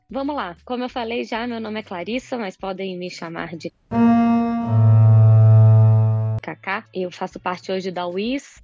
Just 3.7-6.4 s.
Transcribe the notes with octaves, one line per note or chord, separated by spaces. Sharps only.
A#3
A2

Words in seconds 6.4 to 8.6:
Kaká. Eu faço parte hoje da WIS.